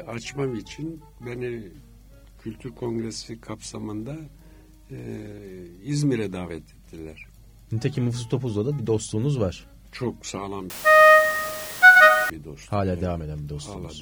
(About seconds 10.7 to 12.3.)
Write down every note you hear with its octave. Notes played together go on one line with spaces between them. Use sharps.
D#5
F#5
F#5
D#5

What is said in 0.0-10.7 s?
açmam için beni Kültür Kongresi kapsamında e, İzmir'e davet ettiler. Nitekim Hafız Topuz'la da bir dostluğunuz var. Çok sağlam